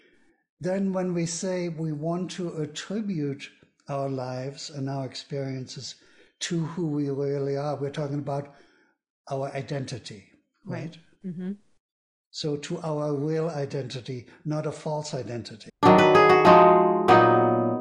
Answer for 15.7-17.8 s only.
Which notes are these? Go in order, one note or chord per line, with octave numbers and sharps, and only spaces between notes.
D#3 F#3 D4
B4
G#4
F#4
F3 G#3 D#4 F#4
A#2 F#3 B3 D#4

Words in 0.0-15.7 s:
then when we say we want to attribute our lives and our experiences to who we really are, we're talking about our identity, right? Mm-hmm. So to our real identity, not a false identity.